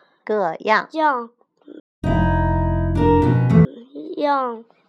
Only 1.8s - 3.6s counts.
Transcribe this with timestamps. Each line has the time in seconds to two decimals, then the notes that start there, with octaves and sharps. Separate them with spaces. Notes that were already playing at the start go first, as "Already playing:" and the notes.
2.04 F1 D#4 E4
2.95 D4 A#4
3.22 B2 C#4
3.50 E2 A3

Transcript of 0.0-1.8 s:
各样样